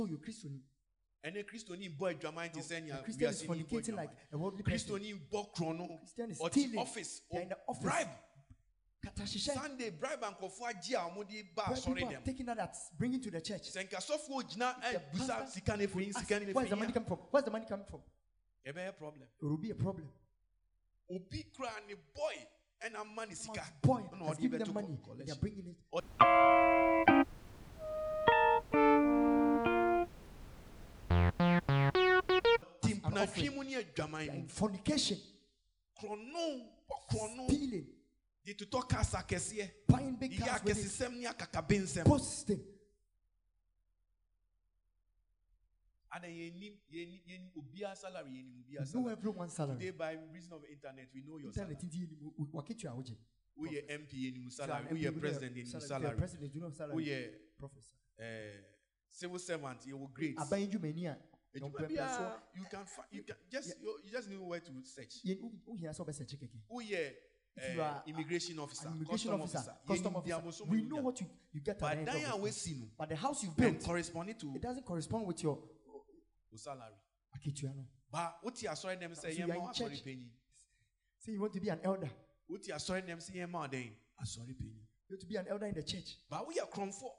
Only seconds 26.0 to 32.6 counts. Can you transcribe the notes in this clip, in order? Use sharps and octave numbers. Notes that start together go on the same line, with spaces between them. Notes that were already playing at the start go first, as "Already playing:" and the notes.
E4 C#5 F5 C6 D6
C#4 D#4 E4 G5
D#5
A#4 A5
D4 A4
A#3
F4
F2
F3
C#3
F#4
F#4
A#4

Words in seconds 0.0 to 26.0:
sɛ ɔyɛ kristoni And a Christian boy drama in. Christian is fornicating like a worldly. Christian boy chrono. Christian is Or stealing. office. Or in the office. bribe. Sunday bribe and kofu ajia omodi ba sorry them. taking that that's bringing to the church Sɛ nka sɔfoɔ gyina eh, The busa pastor sika ne firi Ask, sika ne where's the money coming from where's the money coming from a eh, problem. it will be a problem Obi kura ne boy ɛna ma ne sika. boy Ɛna has given them money they are bringing it